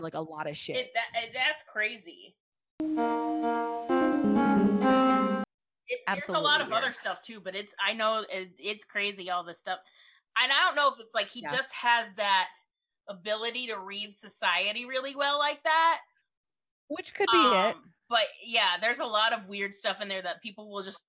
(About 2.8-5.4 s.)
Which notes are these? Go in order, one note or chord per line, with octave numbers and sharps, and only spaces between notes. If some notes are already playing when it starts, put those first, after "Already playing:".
Already playing: D#4
A#3
A#3
C4 F4
D#4
C#4
G#3
A#3 C#4
G#3
G3
G#3
C4